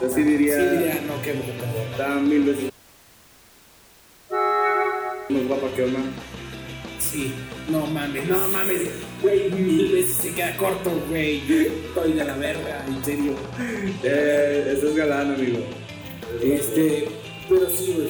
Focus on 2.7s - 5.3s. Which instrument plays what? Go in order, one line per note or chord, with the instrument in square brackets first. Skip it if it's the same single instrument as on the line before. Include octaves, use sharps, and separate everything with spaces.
[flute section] F#4 G#4 D#5 E6